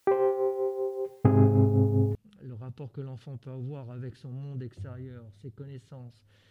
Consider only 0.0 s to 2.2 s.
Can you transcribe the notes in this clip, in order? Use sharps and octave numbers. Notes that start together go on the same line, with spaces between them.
G4 C5
G#2 C3 C4 G#4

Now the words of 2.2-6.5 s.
le rapport que l'enfant peut avoir avec son monde extérieur, ses connaissances